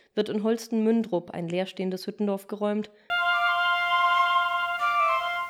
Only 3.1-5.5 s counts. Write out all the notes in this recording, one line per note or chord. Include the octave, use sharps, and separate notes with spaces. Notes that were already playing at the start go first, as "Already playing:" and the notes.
Already playing: F5
C6
D6
C6
F5 D6
E5
C6
F5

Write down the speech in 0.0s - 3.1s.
wird in Holsten-Mündrup ein leerstehendes Hüttendorf geräumt,